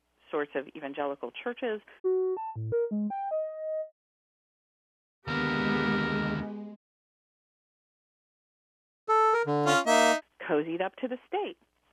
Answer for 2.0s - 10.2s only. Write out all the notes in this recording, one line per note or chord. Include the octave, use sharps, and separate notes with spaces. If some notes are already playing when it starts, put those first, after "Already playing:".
F#4
A5
A2
A#4
G#3
G5
D#5
D#2 D3 G#3 B3 G4 A#4
A4
A#4
D3
C#4 F4
A#3 D#4 E5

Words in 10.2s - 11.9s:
cozied up to the state.